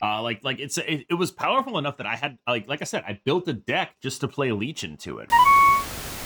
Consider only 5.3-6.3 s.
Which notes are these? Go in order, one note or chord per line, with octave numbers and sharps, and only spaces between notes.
A#5
B5
C#6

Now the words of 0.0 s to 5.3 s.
Uh, like like it's it, it was powerful enough that I had like like I said, I built a deck just to play Leech into it.